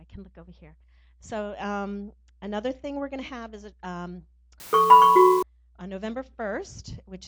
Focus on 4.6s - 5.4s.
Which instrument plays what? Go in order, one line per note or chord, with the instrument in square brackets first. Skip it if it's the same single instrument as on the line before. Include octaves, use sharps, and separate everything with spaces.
[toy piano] A4 C#6
B5
C#6
F#4